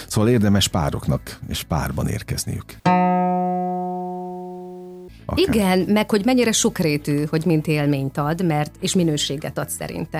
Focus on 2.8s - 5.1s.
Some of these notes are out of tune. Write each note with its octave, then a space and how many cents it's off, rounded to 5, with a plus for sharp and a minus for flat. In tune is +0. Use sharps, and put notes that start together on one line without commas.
F#3 -40